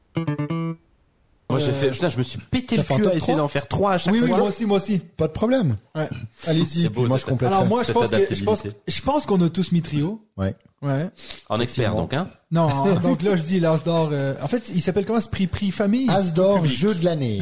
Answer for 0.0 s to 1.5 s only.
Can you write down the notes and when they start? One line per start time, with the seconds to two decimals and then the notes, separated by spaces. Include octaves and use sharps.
0.17 E3
0.27 D3
0.39 D3
0.50 E3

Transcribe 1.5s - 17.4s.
Moi, j'ai euh, fait, putain, je me suis pété le cul à essayer d'en faire trois à chaque Oui, oui, fois. moi aussi, moi aussi. Pas de problème. Ouais. Allez-y, moi je complète. Alors moi, je pense que, je pense, je pense qu'on a tous mis trio. Ouais. Ouais. En expert, donc, hein. Non, donc là, je dis l'As d'or, euh, en fait, il s'appelle comment ce prix, prix famille? Asdor, Public. jeu de l'année.